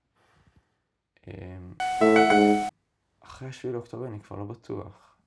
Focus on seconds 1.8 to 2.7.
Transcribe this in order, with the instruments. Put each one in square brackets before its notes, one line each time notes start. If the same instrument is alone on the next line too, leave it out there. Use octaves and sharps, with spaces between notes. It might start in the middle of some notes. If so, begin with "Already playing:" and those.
Already playing: [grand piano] F#5
[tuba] A2 [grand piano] E5
[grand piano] F#5
[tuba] G#2 [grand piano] F#5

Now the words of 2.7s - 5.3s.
אחרי השביעי לאוקטובר אני כבר לא בטוח.